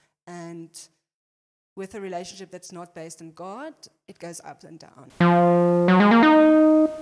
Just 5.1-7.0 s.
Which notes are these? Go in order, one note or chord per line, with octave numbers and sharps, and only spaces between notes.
F3
F#3
G#3
A#3
D#4